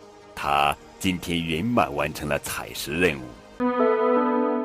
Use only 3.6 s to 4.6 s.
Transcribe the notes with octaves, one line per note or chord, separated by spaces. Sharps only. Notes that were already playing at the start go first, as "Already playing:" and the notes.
Already playing: B3
A4 E5
D4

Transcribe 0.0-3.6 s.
他今天圆满完成了采石任务。